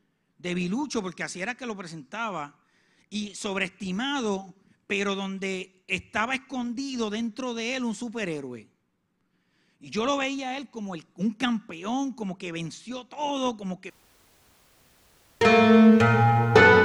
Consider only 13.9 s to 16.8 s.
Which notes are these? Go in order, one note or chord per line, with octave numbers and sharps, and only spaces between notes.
A3 A#3
A#2
F#2 B3 A4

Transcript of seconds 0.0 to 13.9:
debilucho, porque así era que lo presentaba, y sobreestimado, pero donde estaba escondido dentro de él un superhéroe. Y yo lo veía a él como un campeón, como que venció todo, como que